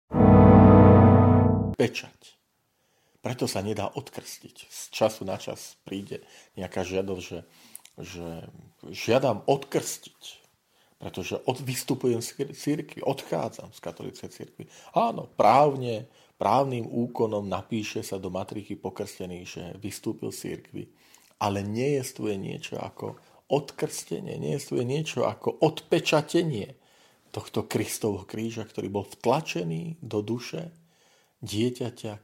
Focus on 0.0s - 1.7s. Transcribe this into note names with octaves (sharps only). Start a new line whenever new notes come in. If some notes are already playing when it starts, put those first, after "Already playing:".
B1 G2 A#2 D#3 A3 B3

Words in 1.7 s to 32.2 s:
pečať. Preto sa nedá odkrstiť. Z času na čas príde nejaká žiadosť, že, že žiadam odkrstiť, pretože od, vystupujem z církvy, odchádzam z katolíckej církvy. Áno, právne, právnym úkonom napíše sa do matriky pokrstený, že vystúpil z církvy, ale nie je niečo ako odkrstenie, nie je niečo ako odpečatenie tohto Kristovho kríža, ktorý bol vtlačený do duše dieťaťa